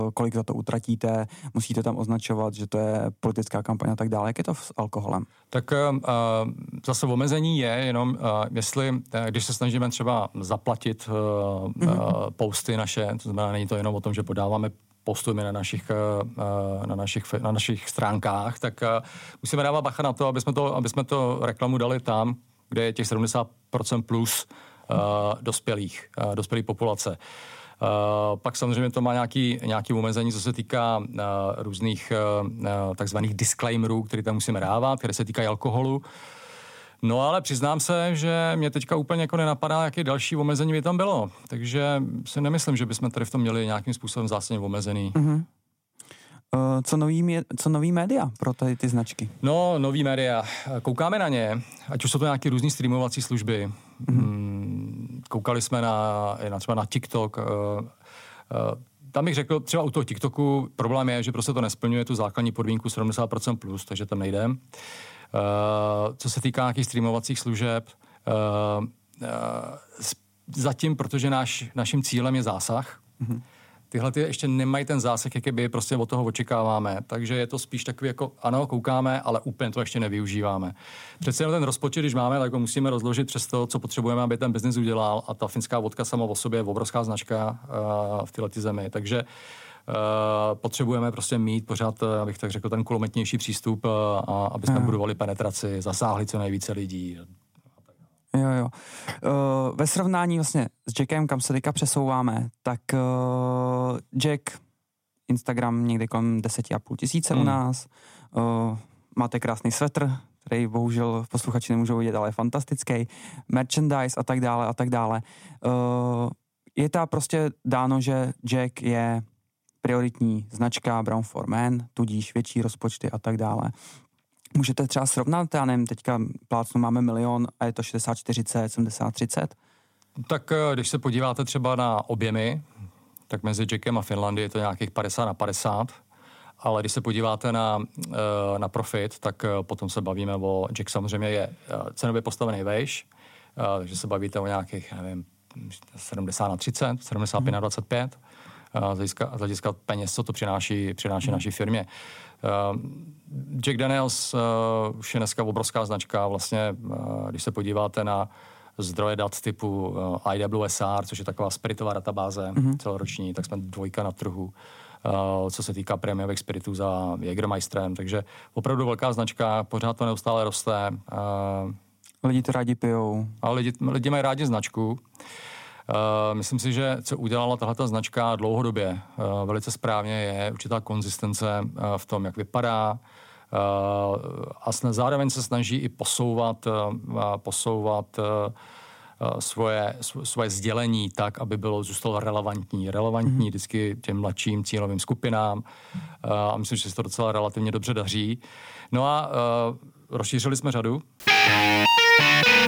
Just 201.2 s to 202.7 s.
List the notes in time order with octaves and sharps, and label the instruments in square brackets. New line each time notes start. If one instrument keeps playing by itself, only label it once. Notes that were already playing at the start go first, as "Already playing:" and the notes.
[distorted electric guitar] G#4 G5
G#2
A#5
A#4
D2 F#4
A#3 B4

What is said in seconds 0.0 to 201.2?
kolik za to utratíte, musíte tam označovat, že to je politická kampaně a tak dále. Jak je to s alkoholem? Tak uh, zase omezení je jenom, uh, jestli, když se snažíme třeba zaplatit uh, mm-hmm. uh, posty naše, to znamená, není to jenom o tom, že podáváme postujeme na našich, na našich, na našich stránkách, tak musíme dávat bacha na to, aby jsme to, aby jsme to reklamu dali tam, kde je těch 70% plus dospělých, uh, dospělých populace. Uh, pak samozřejmě to má nějaký, nějaký omezení, co se týká různých takzvaných disclaimerů, které tam musíme dávat, které se týkají alkoholu. No ale přiznám se, že mě teďka úplně jako nenapadá, jaké další omezení by tam bylo. Takže si nemyslím, že bychom tady v tom měli nějakým způsobem zásadně omezený. Mm-hmm. Eh, co nový, co nový média pro tady ty značky? No, nový média. Koukáme na ně, ať už jsou to nějaké různé streamovací služby. Mm-hmm. Koukali jsme na, na třeba na TikTok, tam bych řekl, třeba u toho TikToku problém je, že prostě to nesplňuje tu základní podmínku 70% plus, takže tam nejde. Uh, co se týká nějakých streamovacích služeb, zatím, protože náš, naším cílem je zásah, mm-hmm tyhle ty ještě nemají ten zásah, jaký by prostě od toho očekáváme. Takže je to spíš takový jako, ano, koukáme, ale úplně to ještě nevyužíváme. Přece jenom ten rozpočet, když máme, tak ho musíme rozložit přes to, co potřebujeme, aby ten biznis udělal a ta finská vodka sama o sobě je obrovská značka uh, v této zemi. Takže Uh, potřebujeme prostě mít pořád, abych tak řekl, ten kulometnější přístup, uh, a aby jsme hmm. budovali penetraci, zasáhli co nejvíce lidí, Jo, jo. Uh, ve srovnání vlastně s Jackem, kam se teďka přesouváme, tak uh, Jack, Instagram někde kolem 10,5 tisíce hmm. u nás, uh, máte krásný svetr, který bohužel posluchači nemůžou vidět, ale je fantastický, merchandise a tak dále a tak dále. Uh, je ta prostě dáno, že Jack je prioritní značka Brown for Men, tudíž větší rozpočty a tak dále. Můžete třeba srovnat, já nevím, teďka plácnu máme milion a je to 60-40, 70-30? Tak eh, když se podíváte třeba na objemy, tak mezi Jackem a Finlandy je to nějakých 50 na 50, ale když se podíváte na, eh, na profit, tak eh, potom se bavíme o, Jack samozřejmě je cenově postavený vejš, takže se bavíte o nějakých, nevím, 70 na 30, 75 hmm. na 25, z hlediska, z hlediska peněz, co to přináší, přináší hmm. naší firmě. Jack Daniels uh, už je dneska obrovská značka, vlastně, když se podíváte na zdroje dat typu eh, IWSR, což je taková spiritová databáze mm-hmm. celoroční, tak jsme dvojka na trhu, co se týká prémiových spiritů za Jägermeisterem, takže opravdu velká značka, pořád to neustále roste. Lidi to rádi pijou. A lidi, lidi mají rádi značku. Uh, myslím si, že co udělala tahle značka dlouhodobě uh, velice správně je určitá konzistence uh, v tom, jak vypadá, a zároveň se snaží i posouvat, posouvat svoje, svoje sdělení tak, aby bylo zůstalo relevantní. Relevantní mm-hmm. vždycky těm mladším cílovým skupinám a myslím, že se to docela relativně dobře daří. No a rozšířili jsme řadu.